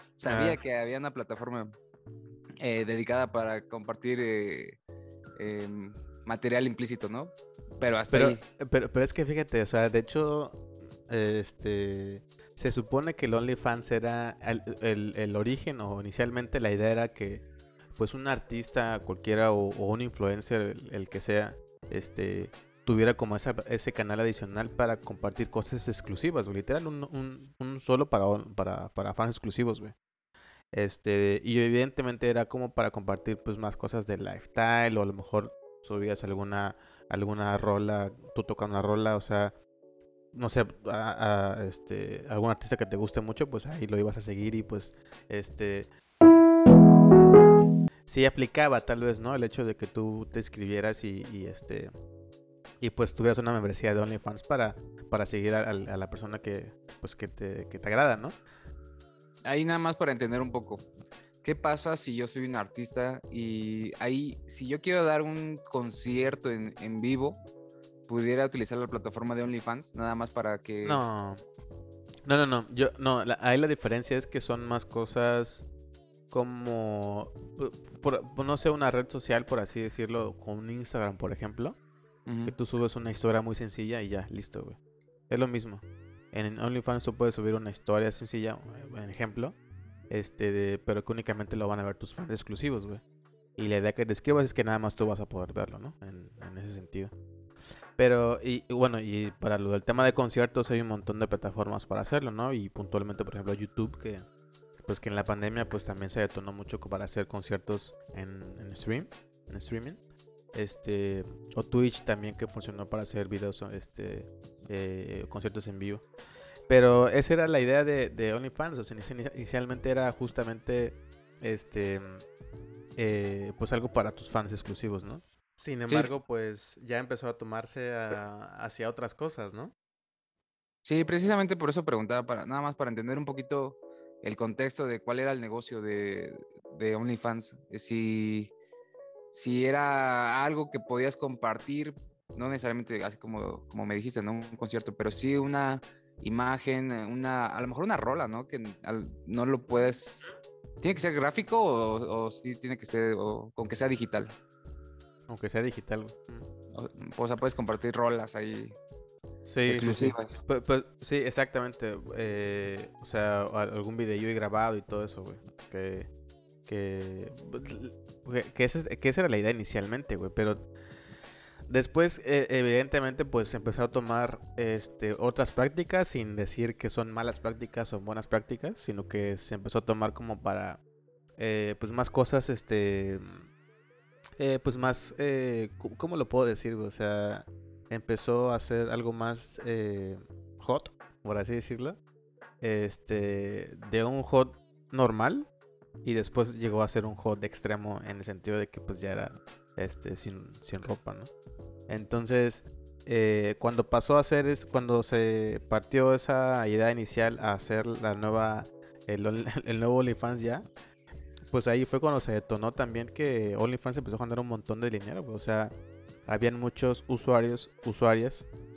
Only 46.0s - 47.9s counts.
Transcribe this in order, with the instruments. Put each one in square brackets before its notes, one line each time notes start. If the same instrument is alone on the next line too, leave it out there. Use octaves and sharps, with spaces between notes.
[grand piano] E4
[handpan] E3 G#3 B3
[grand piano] F#4
G#4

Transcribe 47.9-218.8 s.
sí aplicaba tal vez, ¿no? El hecho de que tú te escribieras y, este, y pues tuvieras una membresía de OnlyFans para, para seguir a, la persona que, pues, que te, que te agrada, ¿no? Ahí nada más para entender un poco. ¿Qué pasa si yo soy un artista y ahí, si yo quiero dar un concierto en, en vivo, pudiera utilizar la plataforma de OnlyFans, nada más para que... No, no, no, no. Yo, no, ahí la diferencia es que son más cosas como, no sé, una red social, por así decirlo, con un Instagram, por ejemplo. Que tú subes una historia muy sencilla y ya, listo, güey. Es lo mismo. En OnlyFans tú puedes subir una historia sencilla, en ejemplo, este, pero que únicamente lo van a ver tus fans exclusivos, güey. Y la idea que describas es que nada más tú vas a poder verlo, ¿no? En, en ese sentido. Pero, y, bueno, y para lo del tema de conciertos hay un montón de plataformas para hacerlo, ¿no? Y puntualmente, por ejemplo, YouTube, que pues que en la pandemia pues también se detonó mucho para hacer conciertos en, stream, en streaming. Este, o Twitch también que funcionó para hacer videos, este, eh, conciertos en vivo. Pero esa era la idea de, de OnlyFans, o sea, inicialmente era justamente, este, eh, pues algo para tus fans exclusivos, ¿no? Sin embargo, pues ya empezó a tomarse hacia otras cosas, ¿no? Sí, precisamente por eso preguntaba, para, nada más para entender un poquito el contexto de cuál era el negocio de, OnlyFans. Eh, si, si era algo que podías compartir, no necesariamente así como, como me dijiste, ¿no? Un concierto, pero sí una imagen, una, a lo mejor una rola, ¿no? Que no lo puedes. ¿Tiene que ser gráfico o, o sí tiene que ser, o con que sea digital? Aunque sea digital, güey. O, sea, puedes compartir rolas ahí. Sí, sí, Pues, pues, sí, exactamente. Eh, o sea, algún video y grabado y todo eso, güey. Que, que, que, esa, que esa era la idea inicialmente, güey. Pero Después, eh, evidentemente, pues empezó a tomar este, otras prácticas sin decir que son malas prácticas o buenas prácticas, sino que se empezó a tomar como para, eh, pues más cosas, este, eh, pues más, ¿cómo lo puedo decir? O sea, empezó a hacer algo más hot, por así decirlo, este, de un hot normal y después llegó a ser un hot extremo en el sentido de que pues ya era este, sin, sin ropa, ¿no? Entonces, eh, cuando pasó a hacer, es cuando se partió esa idea inicial a hacer la nueva, el, el nuevo OnlyFans ya, pues ahí fue cuando se detonó también que OnlyFans empezó a ganar un montón de dinero, o sea, habían muchos usuarios, usuarias